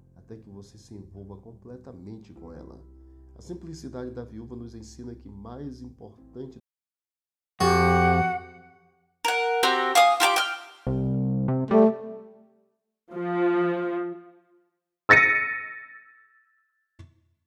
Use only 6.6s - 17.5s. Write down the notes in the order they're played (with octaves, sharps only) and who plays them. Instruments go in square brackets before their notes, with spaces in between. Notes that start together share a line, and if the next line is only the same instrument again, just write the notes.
[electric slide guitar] F2 [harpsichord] F#4 [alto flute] G4 [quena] F#5
[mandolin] A#4 F#5
C4 F#4 G4 A#5
F5 G#5 D#6
F4 G4 A5 D6
G5 F6
[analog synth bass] C2
C3
[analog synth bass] G3 [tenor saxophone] A3
[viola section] F3
[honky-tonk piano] E6 A6 A#6 C#7 D#7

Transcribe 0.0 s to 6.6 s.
até que você se envolva completamente com ela. A simplicidade da viúva nos ensina que mais importante